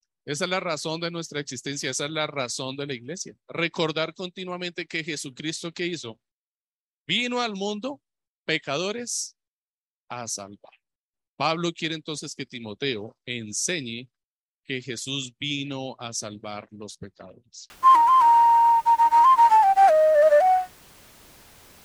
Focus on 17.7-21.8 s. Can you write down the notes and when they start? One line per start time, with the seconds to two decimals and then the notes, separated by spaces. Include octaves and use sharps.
17.84 C6
17.95 A#5
18.08 C6
18.21 A#5
18.86 A#5
18.98 A#5
19.11 A#5
19.24 C6
19.37 A#5
19.50 A5
19.63 G5
19.76 G5
19.89 D#5
20.15 D5
20.23 D#5
20.31 D5
20.41 F#5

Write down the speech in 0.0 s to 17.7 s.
Esa es la razón de nuestra existencia. Esa es la razón de la iglesia. Recordar continuamente que Jesucristo que hizo vino al mundo pecadores a salvar. Pablo quiere entonces que Timoteo enseñe que Jesús vino a salvar los pecadores.